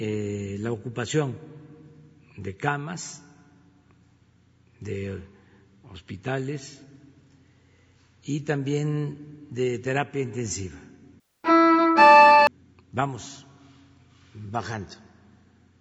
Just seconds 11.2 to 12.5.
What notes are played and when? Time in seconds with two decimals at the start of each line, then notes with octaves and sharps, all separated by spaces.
11.45 E4
11.97 D5 A5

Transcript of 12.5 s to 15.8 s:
Vamos bajando.